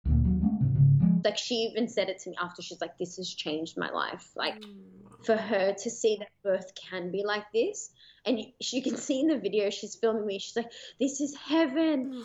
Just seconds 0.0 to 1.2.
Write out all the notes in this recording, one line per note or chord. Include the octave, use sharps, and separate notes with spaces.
D2 A#2
D#2 F#3
G#3 A3 C#4
G#2 C3
G#2 C#3
F3 G#3